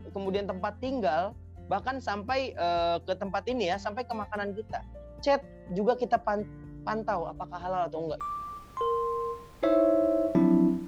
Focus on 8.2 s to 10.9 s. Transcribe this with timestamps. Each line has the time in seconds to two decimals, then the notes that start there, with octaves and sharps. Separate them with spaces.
8.21 D6
8.77 A#4 C6
9.63 D#4 E4 C5 C#5 E5
10.35 F3 F#3 C4 D4 E4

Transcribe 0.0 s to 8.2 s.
kemudian tempat tinggal, bahkan sampai uh, ke tempat ini ya, sampai ke makanan kita. Chat juga kita pantau apakah halal atau enggak.